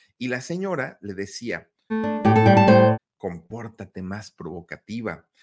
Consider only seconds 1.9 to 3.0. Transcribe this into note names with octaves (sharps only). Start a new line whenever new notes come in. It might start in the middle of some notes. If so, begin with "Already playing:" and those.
Already playing: A3
D4
A2 G4
A4
G3 G5
A5
A2 C5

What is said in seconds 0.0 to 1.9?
Y la señora le decía,